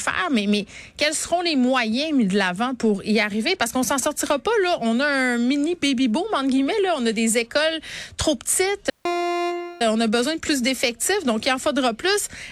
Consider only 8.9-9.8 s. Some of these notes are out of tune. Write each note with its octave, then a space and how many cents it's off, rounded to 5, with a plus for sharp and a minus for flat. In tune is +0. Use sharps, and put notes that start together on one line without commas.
F4 -5